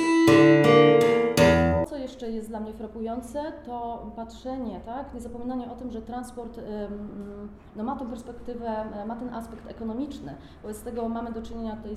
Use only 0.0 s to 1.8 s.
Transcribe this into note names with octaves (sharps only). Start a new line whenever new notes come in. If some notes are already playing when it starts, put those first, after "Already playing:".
Already playing: E4
D3
A#3
E2
E2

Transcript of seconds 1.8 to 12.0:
co jeszcze jest dla mnie frapujące, to patrzenie, tak, niezapominanie o tym, że transport no, ma tą perspektywę, e, ma ten aspekt ekonomiczny. Wobec tego mamy do czynienia tutaj